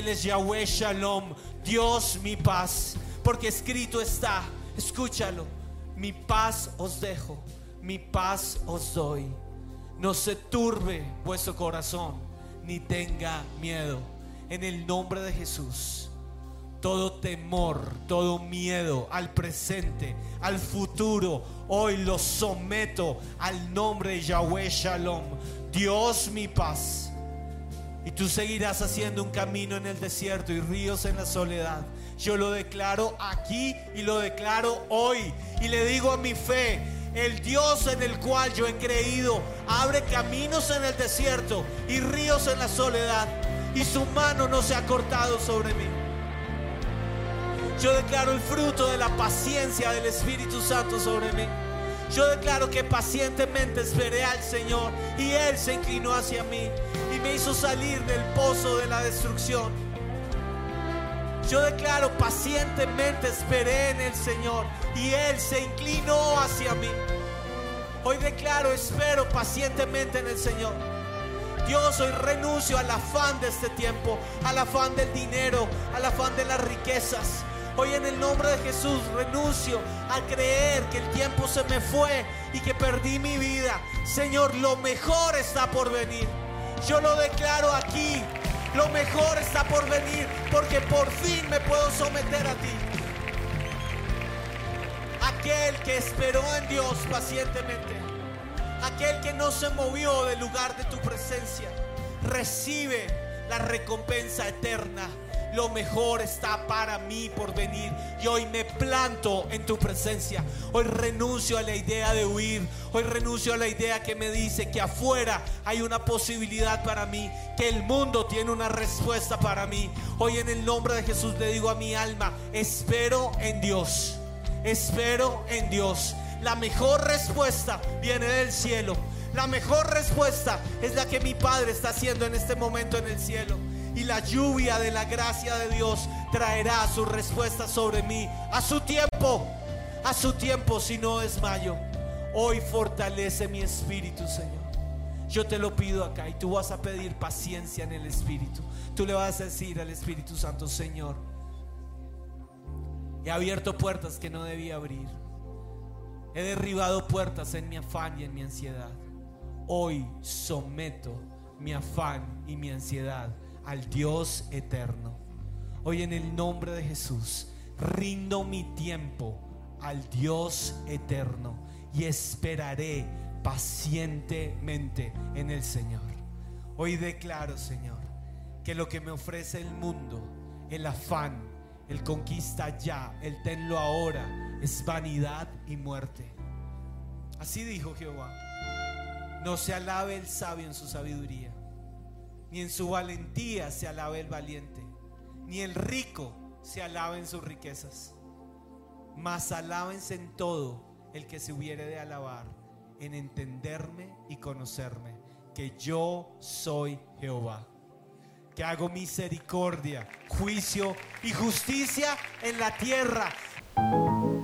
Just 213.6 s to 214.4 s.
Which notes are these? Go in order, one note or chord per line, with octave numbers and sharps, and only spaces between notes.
A2 G5
E3 G#3 C#4 G#5
A2 A#5
E3 G#3 C#4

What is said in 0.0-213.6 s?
Él es Yahweh Shalom, Dios mi paz porque escrito está, escúchalo, mi paz os dejo, mi paz os doy. No se turbe vuestro corazón, ni tenga miedo. En el nombre de Jesús, todo temor, todo miedo al presente, al futuro, hoy lo someto al nombre de Yahweh Shalom, Dios mi paz. Y tú seguirás haciendo un camino en el desierto y ríos en la soledad. Yo lo declaro aquí y lo declaro hoy. Y le digo a mi fe, el Dios en el cual yo he creído, abre caminos en el desierto y ríos en la soledad. Y su mano no se ha cortado sobre mí. Yo declaro el fruto de la paciencia del Espíritu Santo sobre mí. Yo declaro que pacientemente esperé al Señor y Él se inclinó hacia mí y me hizo salir del pozo de la destrucción. Yo declaro pacientemente esperé en el Señor y Él se inclinó hacia mí. Hoy declaro espero pacientemente en el Señor. Dios, hoy renuncio al afán de este tiempo, al afán del dinero, al afán de las riquezas. Hoy en el nombre de Jesús renuncio a creer que el tiempo se me fue y que perdí mi vida. Señor, lo mejor está por venir. Yo lo declaro aquí. Lo mejor está por venir porque por fin me puedo someter a ti. Aquel que esperó en Dios pacientemente. Aquel que no se movió del lugar de tu presencia. Recibe la recompensa eterna. Lo mejor está para mí por venir. Y hoy me planto en tu presencia. Hoy renuncio a la idea de huir. Hoy renuncio a la idea que me dice que afuera hay una posibilidad para mí. Que el mundo tiene una respuesta para mí. Hoy en el nombre de Jesús le digo a mi alma, espero en Dios. Espero en Dios. La mejor respuesta viene del cielo. La mejor respuesta es la que mi Padre está haciendo en este momento en el cielo. Y la lluvia de la gracia de Dios traerá su respuesta sobre mí a su tiempo. A su tiempo, si no es mayo. Hoy fortalece mi espíritu, Señor. Yo te lo pido acá y tú vas a pedir paciencia en el Espíritu. Tú le vas a decir al Espíritu Santo, Señor, he abierto puertas que no debía abrir. He derribado puertas en mi afán y en mi ansiedad. Hoy someto mi afán y mi ansiedad al Dios eterno. Hoy en el nombre de Jesús rindo mi tiempo al Dios eterno y esperaré pacientemente en el Señor. Hoy declaro, Señor, que lo que me ofrece el mundo, el afán, el conquista ya, el tenlo ahora, es vanidad y muerte. Así dijo Jehová. No se alabe el sabio en su sabiduría, ni en su valentía se alabe el valiente, ni el rico se alabe en sus riquezas. Mas alábense en todo el que se hubiere de alabar, en entenderme y conocerme, que yo soy Jehová, que hago misericordia, juicio y justicia en la tierra.